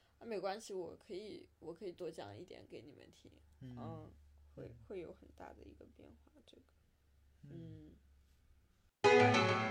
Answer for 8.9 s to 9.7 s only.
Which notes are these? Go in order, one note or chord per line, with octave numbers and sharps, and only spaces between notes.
B3 G#4
A2
F#3 A4
A2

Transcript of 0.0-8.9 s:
啊，没关系，我可以我可以多讲一点给你们听，嗯，会会有很大的一个变化，这个，嗯，